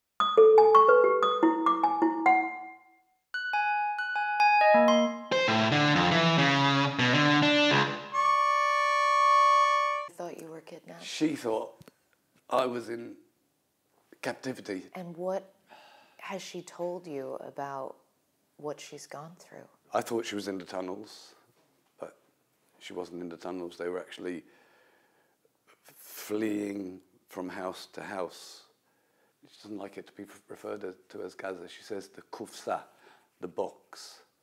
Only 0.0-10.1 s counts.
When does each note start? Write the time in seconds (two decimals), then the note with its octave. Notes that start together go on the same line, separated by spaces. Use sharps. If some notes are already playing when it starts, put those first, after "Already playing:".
0.20 D#6
0.37 A4
0.58 G#5
0.75 C#6
0.89 B4
1.04 G4
1.23 D#6
1.43 E4
1.66 D6
1.83 G#5
2.02 E4
2.26 F#5
3.34 F#6
3.53 G#5
3.99 F#6
4.16 G#5
4.40 G#5
4.61 D#5
4.74 A#3
4.88 C6
5.32 C5
5.48 A2
5.72 D3
5.96 F2
6.11 E3
6.38 C#3
6.99 B2
7.14 D3
7.42 D4
7.70 C#2
8.14 D5 C#6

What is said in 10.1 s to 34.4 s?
thought you were kidnapped. She thought I was in captivity. And what has she told you about what she's gone through? I thought she was in the tunnels, but she wasn't in the tunnels. They were actually fleeing from house to house. She doesn't like it to be referred to as Gaza. She says the kufsa, the box.